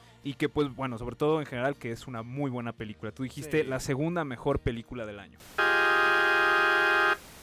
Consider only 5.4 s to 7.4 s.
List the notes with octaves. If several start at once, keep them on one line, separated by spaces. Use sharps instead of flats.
F4 G4 G#4 D#5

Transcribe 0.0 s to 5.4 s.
Y que pues bueno, sobre todo en general que es una muy buena película. Tú dijiste Sí. la segunda mejor película del año.